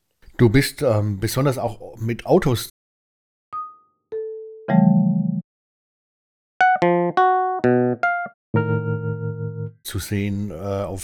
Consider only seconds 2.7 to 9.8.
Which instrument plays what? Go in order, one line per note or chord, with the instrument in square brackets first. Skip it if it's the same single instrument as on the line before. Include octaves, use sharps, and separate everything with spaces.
[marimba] D#6
A4
C#3 E3 F3 G3 A3
[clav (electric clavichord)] F#5
F3
F#4
B2
F5
[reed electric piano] A2 D#3 A#4 F6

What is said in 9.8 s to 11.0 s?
zu sehen äh, auf